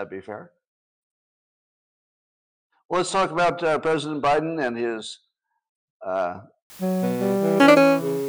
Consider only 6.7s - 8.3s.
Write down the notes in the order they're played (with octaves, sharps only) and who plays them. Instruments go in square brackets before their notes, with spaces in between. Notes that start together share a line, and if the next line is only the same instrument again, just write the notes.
[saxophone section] F#3
B2
G3
E3
E3 C#4
D4
E3 C#4
C#3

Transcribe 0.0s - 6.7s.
that be fair? Well, let's talk about uh, President Biden and his uh,